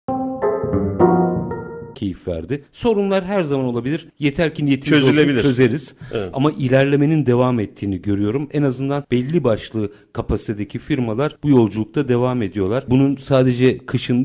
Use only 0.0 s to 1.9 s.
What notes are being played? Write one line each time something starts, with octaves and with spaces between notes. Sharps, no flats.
C4
G#4 A4 C5 E5 A5
G2
F3 B3 D#4 F4 F#4 A#4
A#4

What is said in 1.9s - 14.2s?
keyif verdi. Sorunlar her zaman olabilir. Yeter ki niyetimiz olsun çözeriz. Evet. Ama ilerlemenin devam ettiğini görüyorum. En azından belli başlı kapasitedeki firmalar bu yolculukta devam ediyorlar. Bunun sadece kışın